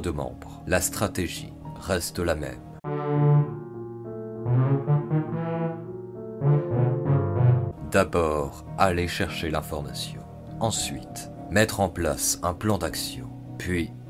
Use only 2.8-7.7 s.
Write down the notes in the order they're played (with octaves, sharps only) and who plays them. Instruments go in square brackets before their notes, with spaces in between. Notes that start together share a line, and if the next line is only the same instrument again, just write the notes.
[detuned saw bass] D3 [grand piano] F#3
[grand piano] A#2
A#2
A#2
A3
A#2
[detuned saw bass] B2
C3
[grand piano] A#2 [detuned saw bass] C#3
[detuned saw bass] D3
[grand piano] A#2
[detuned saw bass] D#3
[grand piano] A#2
[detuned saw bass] E3
[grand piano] A#2
F#3
A3
[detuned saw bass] C#3
[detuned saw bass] D3 [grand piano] F3
[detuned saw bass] A#2
[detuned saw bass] B2 [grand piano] D3
[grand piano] G2 [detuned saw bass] C#3
[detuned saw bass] B2 [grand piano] D3